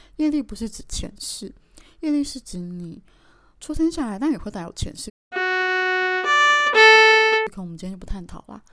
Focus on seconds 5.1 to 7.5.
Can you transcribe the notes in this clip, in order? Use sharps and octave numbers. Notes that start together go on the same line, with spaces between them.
F#4
D5
A4